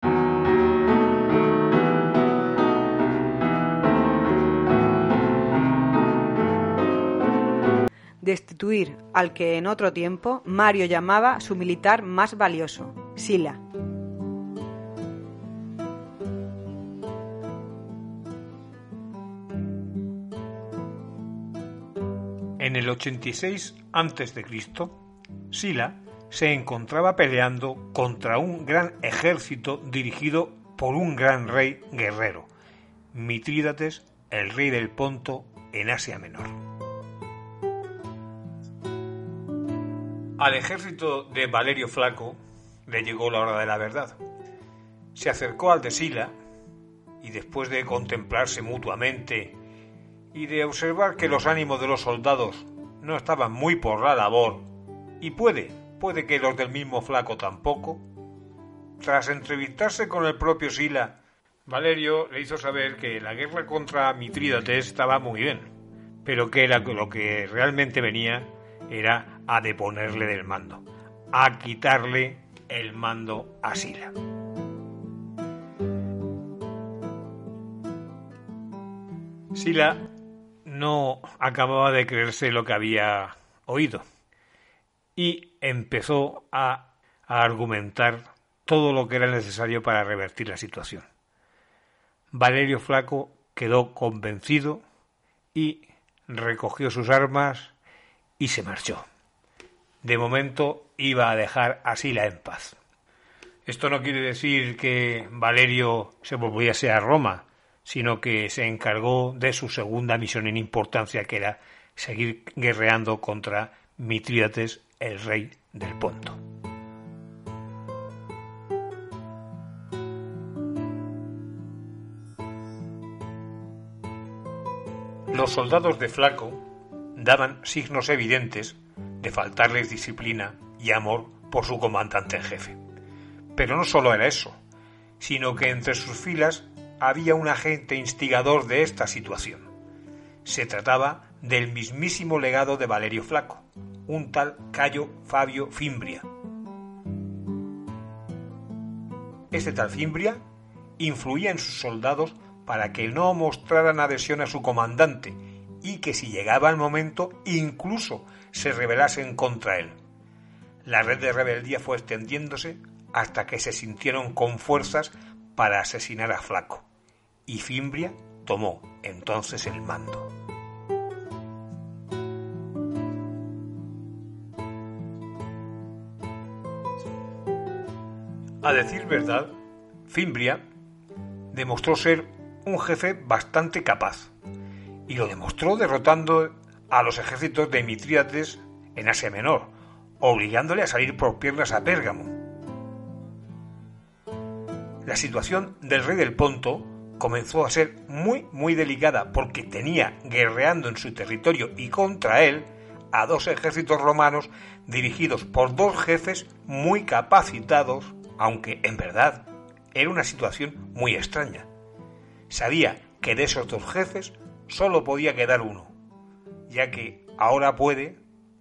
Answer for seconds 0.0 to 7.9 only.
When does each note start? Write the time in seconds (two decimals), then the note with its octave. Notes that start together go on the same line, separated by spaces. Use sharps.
0.02 E2 D#3 F#3
0.45 D#2 D#3 F#3
0.87 B2 F#3 A3 D#4
1.29 D#3 F#3 A3
1.72 E3 G3 B3
2.14 B2 F#3 B3 E4
2.56 C2 B2 A3 D#4 F#4
2.98 C2 B2 G3
3.41 E3 B3 D#4
3.83 D#2 D#3 A3 C4 E4
4.24 D#2 D#3 F#3
4.67 A2 E3 B3 F#4
5.09 C2 B2 A3 C4
5.52 C2 C3 D#3
5.93 C2 B2 A3 D#4
6.36 G2 E3 A3
6.77 F#3 C4 D#4
7.20 B2 A3 C4 F#4
7.62 A2 G3 B3 F#4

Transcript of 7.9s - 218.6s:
destituir al que en otro tiempo Mario llamaba su militar más valioso, Sila. En el 86 a.C., Sila se encontraba peleando contra un gran ejército dirigido por un gran rey guerrero, Mitrídates, el rey del Ponto, en Asia Menor. Al ejército de Valerio Flaco le llegó la hora de la verdad. Se acercó al de Sila y después de contemplarse mutuamente y de observar que los ánimos de los soldados no estaban muy por la labor, y puede, puede que los del mismo flaco tampoco, tras entrevistarse con el propio Sila, Valerio le hizo saber que la guerra contra Mitrídates estaba muy bien, pero que era lo que realmente venía era a deponerle del mando, a quitarle el mando a Sila. Sila no acababa de creerse lo que había oído y empezó a, argumentar todo lo que era necesario para revertir la situación. Valerio Flaco quedó convencido y recogió sus armas y se marchó. De momento iba a dejar a Sila en paz. Esto no quiere decir que Valerio se volviese a Roma, sino que se encargó de su segunda misión en importancia, que era seguir guerreando contra Mitrídates, el rey del Ponto. Los soldados de Flaco daban signos evidentes de faltarles disciplina y amor por su comandante en jefe. Pero no solo era eso, sino que entre sus filas había un agente instigador de esta situación. Se trataba del mismísimo legado de Valerio Flaco, un tal Cayo Fabio Fimbria. Este tal Fimbria influía en sus soldados para que no mostraran adhesión a su comandante y que si llegaba el momento incluso se rebelasen contra él. La red de rebeldía fue extendiéndose hasta que se sintieron con fuerzas para asesinar a Flaco y Fimbria tomó entonces el mando. A decir verdad, Fimbria demostró ser un jefe bastante capaz, y lo demostró derrotando a los ejércitos de Mitrídates en Asia Menor, obligándole a salir por piernas a Pérgamo. La situación del rey del Ponto comenzó a ser muy, muy delicada porque tenía guerreando en su territorio y contra él a dos ejércitos romanos dirigidos por dos jefes muy capacitados, aunque en verdad era una situación muy extraña. Sabía que de esos dos jefes solo podía quedar uno, ya que ahora puede